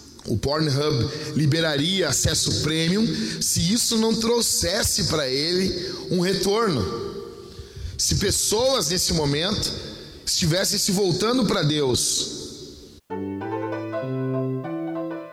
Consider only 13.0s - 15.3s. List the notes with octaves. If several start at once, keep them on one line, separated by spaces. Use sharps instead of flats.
G2 F#4 A4
A2 G4 B4
A4 C5
A4 C5
B4 D5
C5 E5
C3
C5 E5
E3 D5 F#5
F#5
C5 E5
B4 D5